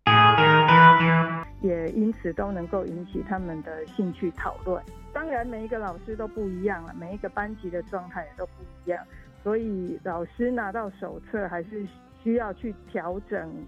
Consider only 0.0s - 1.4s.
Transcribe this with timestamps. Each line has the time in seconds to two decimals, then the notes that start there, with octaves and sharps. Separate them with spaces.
0.07 A2 G#4
0.38 D#3 A#4
0.68 E3 B4
1.00 E3